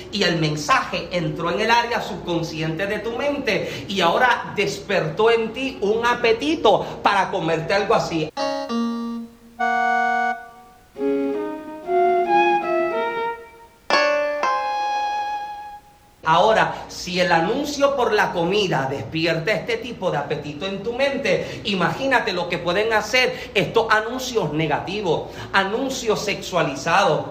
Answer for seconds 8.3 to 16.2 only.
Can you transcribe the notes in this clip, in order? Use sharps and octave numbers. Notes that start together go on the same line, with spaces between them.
C#4 D#4 C#5
A#3
A#3 F#5
C#4 G#4
D#4
F#4 F5
F4 G#5
F4 E5
A#4
D4 C#5
C5 G#5